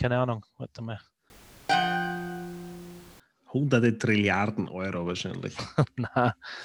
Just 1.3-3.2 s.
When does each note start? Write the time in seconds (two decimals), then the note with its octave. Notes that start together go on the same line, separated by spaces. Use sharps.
1.69 F3 F#5 G5